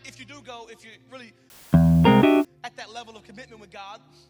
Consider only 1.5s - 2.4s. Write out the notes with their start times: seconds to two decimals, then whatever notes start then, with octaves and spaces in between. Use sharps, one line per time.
1.74 E2
2.05 C2 F#2 G#3 C4 A#4
2.23 D4 F#4 G4 D#5 E5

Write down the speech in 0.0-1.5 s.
If you do go, if you're really